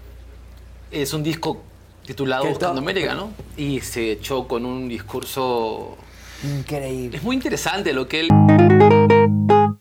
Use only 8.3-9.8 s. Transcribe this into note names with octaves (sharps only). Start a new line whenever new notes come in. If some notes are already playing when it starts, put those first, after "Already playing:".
Already playing: G#2 D#3 G#4
D#4
F4
F#4
G#4
A#4
A#4
G#4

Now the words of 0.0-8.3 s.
Es un disco titulado ¿Qué Buscando? América, ¿no? Y se echó con un discurso... Increíble. Es muy interesante lo que él...